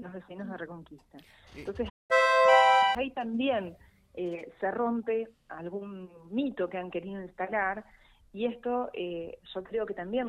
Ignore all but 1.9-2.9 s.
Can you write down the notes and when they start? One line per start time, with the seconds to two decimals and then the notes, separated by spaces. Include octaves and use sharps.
2.11 C5 E5
2.48 G5 B5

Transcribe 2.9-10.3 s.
ahí también eh, se rompe algún mito que han querido instalar y esto eh, yo creo que también